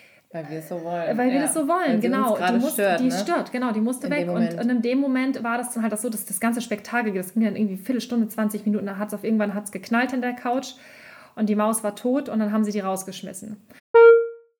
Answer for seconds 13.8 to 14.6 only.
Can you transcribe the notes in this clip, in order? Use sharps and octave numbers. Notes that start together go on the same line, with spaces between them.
A#4